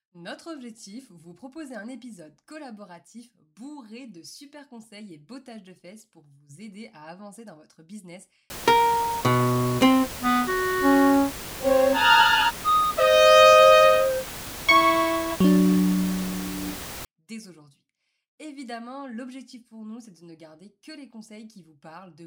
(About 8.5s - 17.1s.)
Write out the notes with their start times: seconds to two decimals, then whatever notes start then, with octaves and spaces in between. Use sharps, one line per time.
8.68 A#4
9.25 B2
9.82 C4
10.23 B3
10.48 F#4
10.82 C#4
11.59 C4 C#5
11.96 A5 A#5 D#6 F6 F#6 G#6
12.64 D#6
12.98 C5 D#5
14.69 E4 C#6
15.40 F#3 D4